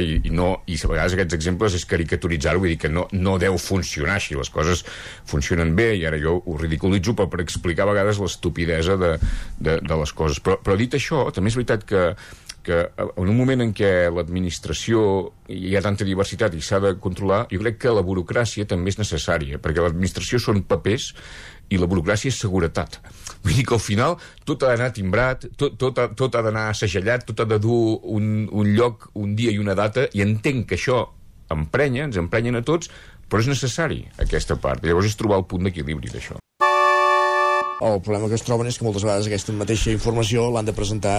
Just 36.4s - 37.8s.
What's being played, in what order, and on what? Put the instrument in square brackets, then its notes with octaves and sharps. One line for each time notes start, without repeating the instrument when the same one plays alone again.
[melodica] F#4 D5 A5 D6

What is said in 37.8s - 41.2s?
El problema que es troben és que moltes vegades aquesta mateixa informació l'han de presentar